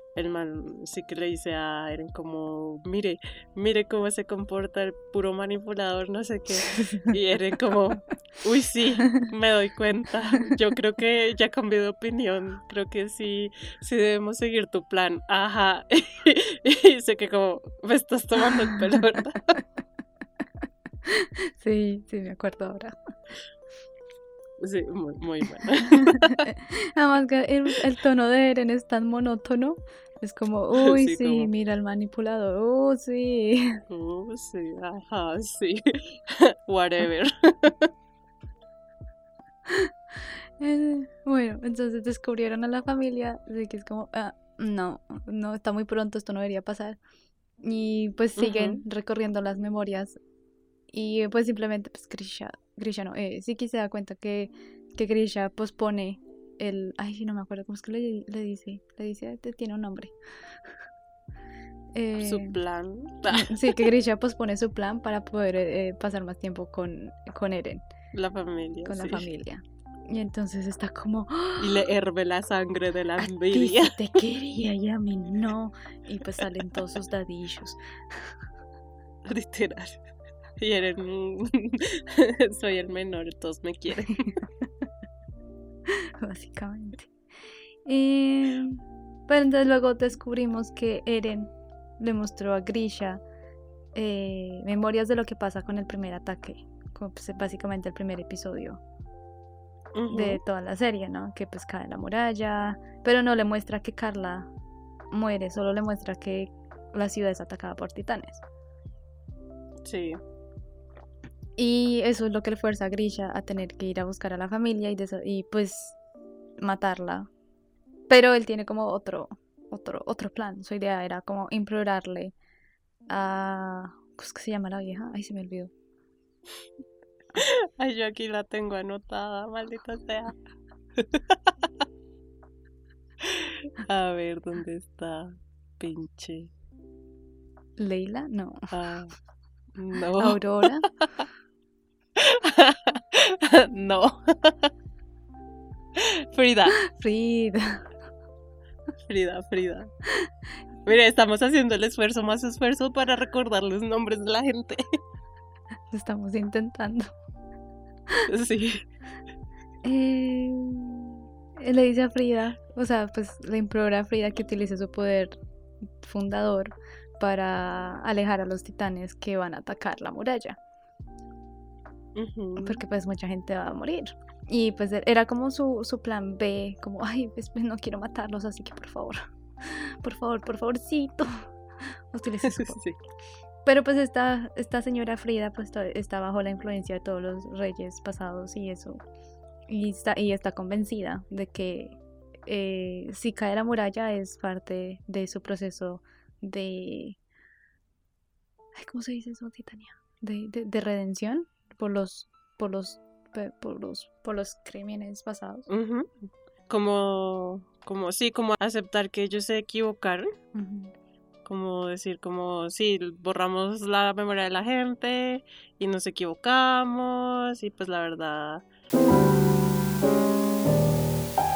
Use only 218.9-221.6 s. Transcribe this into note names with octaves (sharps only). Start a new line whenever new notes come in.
E3 B3 C4 G#4 C5
D2 G3 B5
G#3 C#4 G4
D#1 D5
G5 G#5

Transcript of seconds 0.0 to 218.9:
el man sí que le dice a Eren como, mire, mire cómo se comporta el puro manipulador, no sé qué. Y Eren como, uy, sí, me doy cuenta. Yo creo que ya cambié de opinión. Creo que sí, sí debemos seguir tu plan. Ajá. Y sé que como, me estás tomando el pelo, ¿verdad? Sí, sí, me acuerdo ahora. Sí, muy, muy bueno. Además que el, tono de Eren es tan monótono. Es como, uy, sí, mira el manipulador, uh, sí. Uh, sí, ajá, sí. Whatever. Eh, bueno, entonces descubrieron a la familia, así que es como, ah, no, no, está muy pronto, esto no debería pasar. Y pues siguen recorriendo las memorias y pues simplemente, pues Grisha no, eh, que se da cuenta que, que Grisha pospone el... Ay, no me acuerdo cómo es que le, le dice. Le dice, tiene un nombre. su eh, plan. sí, que Grisha pospone su plan para poder eh, pasar más tiempo con, con Eren. La familia. Con la familia. Y entonces está como. Y le herve la sangre de la envidia. te quería y a mí no. Y pues salen todos sus dadillos. Literal. Y Eren, soy el menor, todos me quieren. Básicamente. Eh, pero entonces luego descubrimos que Eren le mostró a Grisha eh, memorias de lo que pasa con el primer ataque. Como pues, básicamente el primer episodio de toda la serie, ¿no? Que pues cae la muralla. Pero no le muestra que Carla muere, solo le muestra que la ciudad es atacada por titanes. Sí. Y eso es lo que le fuerza a Grisha a tener que ir a buscar a la familia y, y pues matarla. Pero él tiene como otro, otro, otro plan. Su idea era como implorarle a... ¿Cómo es que se llama la vieja? Ay, se me olvidó. Ay, yo aquí la tengo anotada, maldita sea. a ver, ¿dónde está? Pinche. ¿Leila? No. Ah, no. ¿Aurora? no. Frida. Frida. Frida, Frida. Mire, estamos haciendo el esfuerzo más esfuerzo para recordar los nombres de la gente. Lo estamos intentando. Sí. Eh, le dice a Frida, o sea, pues le implora a Frida que utilice su poder fundador para alejar a los titanes que van a atacar la muralla porque pues mucha gente va a morir. Y pues e, era como su, su plan B, como, ay, pues, pues, no quiero matarlos, así que por favor, por favor, por favorcito, utilice su sí. Pero pues esta, esta señora Frida pues está bajo la influencia de todos los reyes pasados y eso. Y está, y está convencida de que eh, si cae la muralla es parte de su proceso de... ¿Cómo se dice eso, Titania? De, de, de redención por los por los por los por los crímenes pasados. Como como sí como aceptar que ellos se equivocaron. Como decir como sí borramos la memoria de la gente y nos equivocamos y pues la verdad